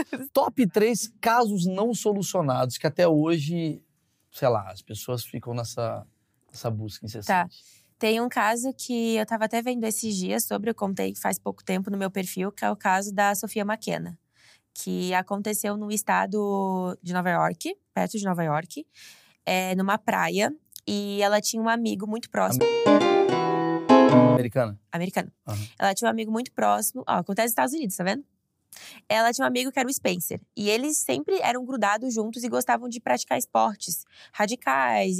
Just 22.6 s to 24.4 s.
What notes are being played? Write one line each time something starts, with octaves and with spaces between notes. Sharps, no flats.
A#4
G#3 D4 D5
F4 G4
E3 F#4
C4 E4 F#4 G#4 A4
B2 D3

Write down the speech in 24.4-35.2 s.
Americana? americano. Aham. Ela tinha um amigo muito próximo. Ó, acontece nos Estados Unidos, tá vendo? Ela tinha um amigo que era o Spencer. E eles sempre eram grudados juntos e gostavam de praticar esportes radicais.